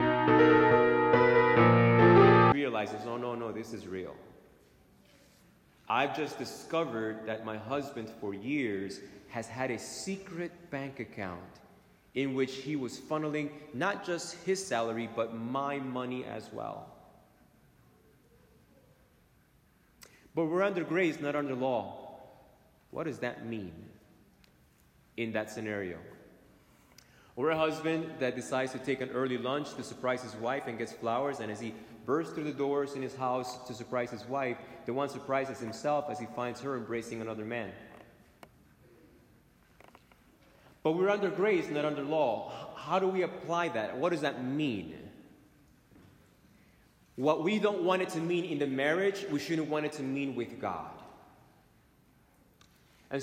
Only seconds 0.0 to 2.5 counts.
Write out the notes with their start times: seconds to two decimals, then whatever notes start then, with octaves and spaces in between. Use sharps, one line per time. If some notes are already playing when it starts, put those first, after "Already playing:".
Already playing: B2 D#4
0.27 B2 A4
0.39 A#4
0.50 A4
0.60 A4
0.71 B2 A#4
1.13 B2 B4
1.35 A#4
1.56 A#2 F3
1.99 A#2 F3 A4
2.16 G4
2.20 G#4